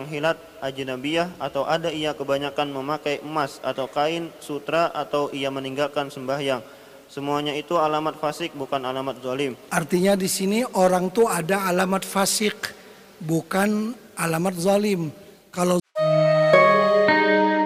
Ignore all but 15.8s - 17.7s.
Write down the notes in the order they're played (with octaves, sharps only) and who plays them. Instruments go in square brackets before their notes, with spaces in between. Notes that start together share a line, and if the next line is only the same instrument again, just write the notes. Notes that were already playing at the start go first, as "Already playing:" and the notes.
[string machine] D#3 E5 C#7 [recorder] D#5
[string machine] G3 G#4 [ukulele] C#5
[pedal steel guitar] D#4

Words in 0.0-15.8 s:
hilat ajnabiyah atau ada ia kebanyakan memakai emas atau kain sutra atau ia meninggalkan sembahyang semuanya itu alamat fasik bukan alamat zalim. Artinya di sini orang tuh ada alamat fasik bukan alamat zalim. Kalau